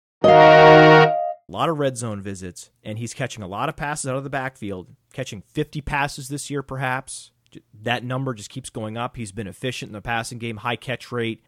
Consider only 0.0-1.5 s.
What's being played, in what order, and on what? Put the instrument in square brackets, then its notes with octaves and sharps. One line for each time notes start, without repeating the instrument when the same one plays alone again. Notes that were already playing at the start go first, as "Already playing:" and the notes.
[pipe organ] D#3 F#4 A#4 [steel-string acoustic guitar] D#5 F5